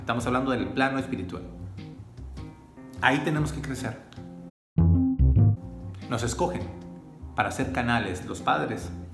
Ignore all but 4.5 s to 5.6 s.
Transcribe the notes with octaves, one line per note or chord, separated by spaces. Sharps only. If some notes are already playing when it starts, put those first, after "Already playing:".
F2 E3
C4
C2 C3
G#2 B2 D#3 A#3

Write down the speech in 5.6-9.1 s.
Nos escogen para ser canales los padres